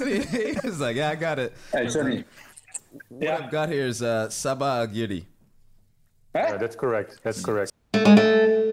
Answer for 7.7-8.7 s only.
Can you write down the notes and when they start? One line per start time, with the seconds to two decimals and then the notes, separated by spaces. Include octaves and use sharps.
7.94 A3
8.05 G#3
8.17 A3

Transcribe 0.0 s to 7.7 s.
he was like, yeah, I got it. Hey, Sonny. What Yeah. I've got here is uh, Sabah Giri. okay. Yeah, that's correct. That's correct.